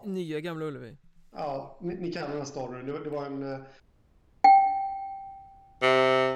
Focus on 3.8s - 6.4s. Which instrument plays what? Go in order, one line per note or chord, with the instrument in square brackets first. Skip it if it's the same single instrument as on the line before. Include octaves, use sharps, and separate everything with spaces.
[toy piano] G5
[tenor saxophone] C3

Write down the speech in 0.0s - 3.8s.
Nya Gamla Ullevi? Ja, ni, ni kan den här storyn. Det, det var en uh,